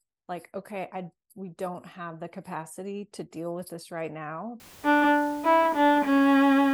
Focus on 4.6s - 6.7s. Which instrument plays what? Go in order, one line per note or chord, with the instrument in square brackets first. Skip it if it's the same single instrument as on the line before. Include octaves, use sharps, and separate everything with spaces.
[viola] D4
E4
D4
C#4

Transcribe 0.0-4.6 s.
like okay i we don't have the capacity to deal with this right now.